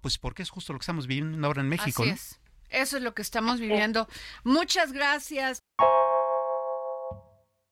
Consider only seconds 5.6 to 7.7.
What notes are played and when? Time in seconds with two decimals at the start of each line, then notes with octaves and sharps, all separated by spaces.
5.79 C5 E5 G#5 A#5 C#6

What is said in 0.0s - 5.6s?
Pues porque es justo lo que estamos viviendo ahora en México. Así es. Eso es lo que estamos viviendo. Muchas gracias,